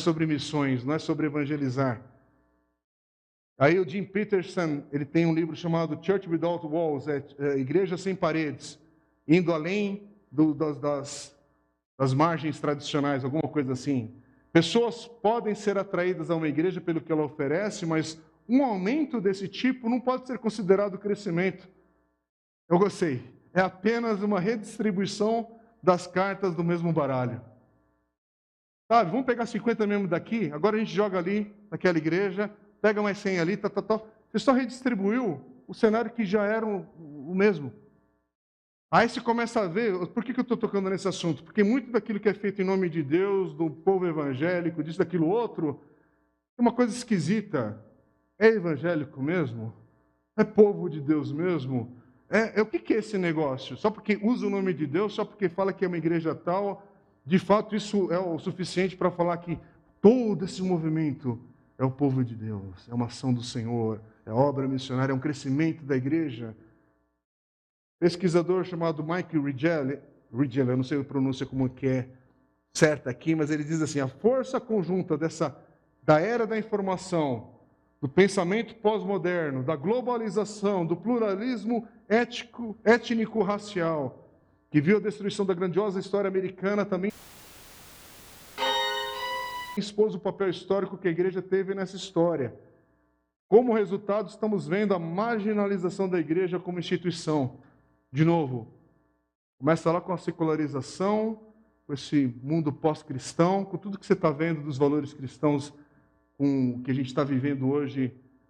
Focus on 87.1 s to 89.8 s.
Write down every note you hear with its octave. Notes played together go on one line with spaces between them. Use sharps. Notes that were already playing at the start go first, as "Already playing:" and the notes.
G#4 C5 A#5 F#6 A#6
B5